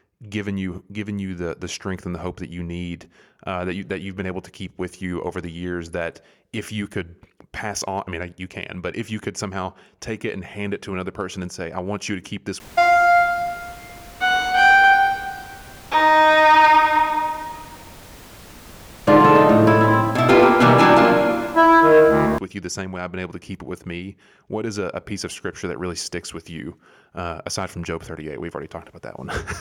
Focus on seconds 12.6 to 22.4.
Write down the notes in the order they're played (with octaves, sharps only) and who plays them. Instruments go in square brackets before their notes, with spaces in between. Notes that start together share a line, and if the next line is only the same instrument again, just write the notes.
[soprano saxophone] F5
[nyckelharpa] F#5
G5
[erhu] D#4
[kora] G#2 D3 D4 F4
F3 A4
D#4
A2 A4
E4
C4 E4
[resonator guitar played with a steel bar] B2 E4
B3 F4 G4 A4 B4
A#3
B2 D#3 E3 G3 A#3 B3
F#3 G3 D4 E4 G#5
A#3 D4 F4
[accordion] E4
D#3
D2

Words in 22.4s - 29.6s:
with you the same way I've been able to keep it with me," what is a, a piece of scripture that really sticks with you uh, aside from Job 38? We've already talked about that one.